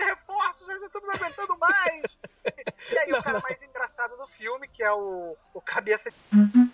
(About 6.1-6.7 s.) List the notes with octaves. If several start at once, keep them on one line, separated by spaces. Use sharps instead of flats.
G#3
B3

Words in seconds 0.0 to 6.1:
reforços, nós não estamos aguentando mais. E aí, não, o cara mais engraçado do filme, que é o, o Cabeça